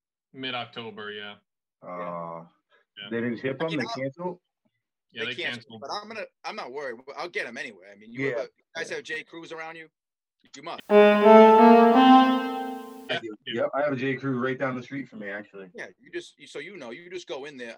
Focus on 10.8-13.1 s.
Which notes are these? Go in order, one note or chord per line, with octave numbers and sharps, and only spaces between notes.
G#3
A3
A#3
C4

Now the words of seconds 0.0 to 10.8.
Mid October, yeah. Oh. Yeah. They didn't ship them. You They canceled. Yeah, they, canceled, canceled. But I'm gonna. I'm not worried. I'll get them anyway. I mean, you, Yeah. have you guys Yeah. have J Crews around you. You must.